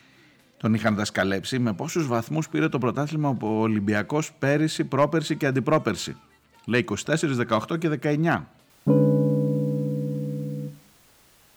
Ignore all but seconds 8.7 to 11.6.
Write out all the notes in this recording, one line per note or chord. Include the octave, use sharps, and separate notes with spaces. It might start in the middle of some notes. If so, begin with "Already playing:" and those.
D3 G#3 C#4 D4 B4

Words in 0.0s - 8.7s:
τον είχαν δασκαλέψει με πόσους βαθμούς πήρε το πρωτάθλημα ο Ολυμπιακός πέρυσι, πρόπερσι και αντιπρόπερσι. Λέει 24, 18 και 19.